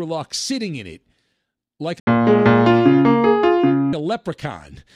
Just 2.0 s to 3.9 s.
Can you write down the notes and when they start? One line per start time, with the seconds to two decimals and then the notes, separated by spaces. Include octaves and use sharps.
2.07 A#2
2.27 G#3
2.46 A#2
2.66 F4
2.85 C#3
3.05 A#3
3.24 G#4
3.43 F4
3.63 C#3